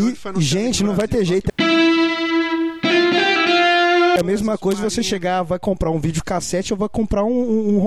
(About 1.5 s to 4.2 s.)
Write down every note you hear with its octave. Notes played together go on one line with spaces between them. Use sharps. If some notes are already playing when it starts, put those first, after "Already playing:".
E4
E4
F4
F4
G4
E4
F4